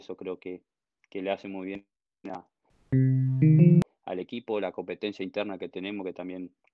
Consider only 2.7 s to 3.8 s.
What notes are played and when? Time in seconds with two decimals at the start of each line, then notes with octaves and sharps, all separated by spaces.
2.92 C3
3.42 D#3
3.59 F3